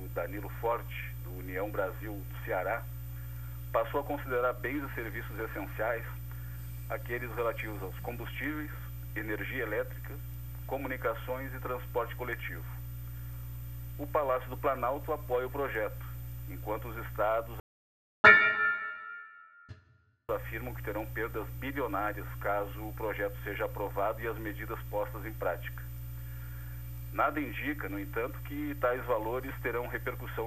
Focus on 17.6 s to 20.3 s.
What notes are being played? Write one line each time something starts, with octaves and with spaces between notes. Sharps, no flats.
E6 F6 A6 A#6 C#7 D7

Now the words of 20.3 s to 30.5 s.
afirmam que terão perdas bilionárias caso o projeto seja aprovado e as medidas postas em prática. Nada indica, no entanto, que tais valores terão repercussão